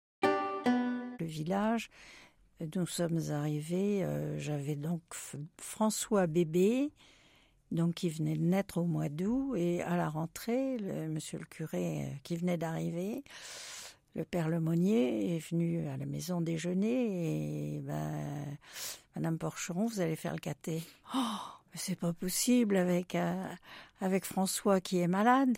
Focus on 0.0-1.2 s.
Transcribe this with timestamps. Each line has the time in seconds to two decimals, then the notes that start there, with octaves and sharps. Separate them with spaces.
0.23 D4 G4
0.66 B3